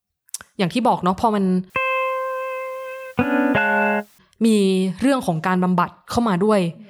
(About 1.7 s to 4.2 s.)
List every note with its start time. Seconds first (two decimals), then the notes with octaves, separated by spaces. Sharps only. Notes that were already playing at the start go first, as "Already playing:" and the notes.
1.76 C5
3.19 B3 C#4 D4
3.55 G#3 C#5 F5 A5 F#6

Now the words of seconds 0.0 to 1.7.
อย่างที่บอกเนาะพอมัน